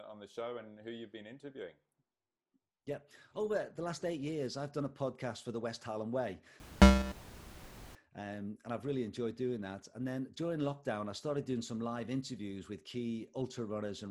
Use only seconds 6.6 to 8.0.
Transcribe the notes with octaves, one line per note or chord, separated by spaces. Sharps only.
C2 G3